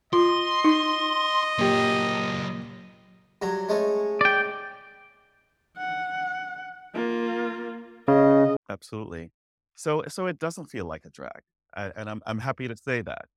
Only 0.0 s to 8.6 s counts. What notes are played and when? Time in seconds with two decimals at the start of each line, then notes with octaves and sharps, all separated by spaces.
0.13 F4 D#5 C6
0.64 D#4
1.59 A#2 F#3 A#3 G4
3.42 G2 F#3 A#5
3.69 G#3 A3 C#4
4.21 D5 G5
5.78 F#5
6.95 A#3 F4
8.08 C#3 D#5